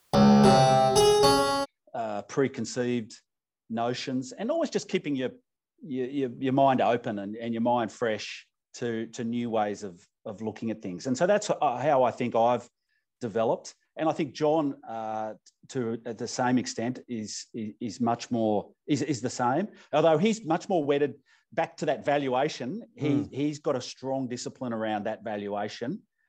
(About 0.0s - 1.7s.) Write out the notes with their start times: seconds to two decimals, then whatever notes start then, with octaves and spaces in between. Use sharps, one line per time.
0.14 C#2
0.44 C3
0.96 G#4
1.23 C#4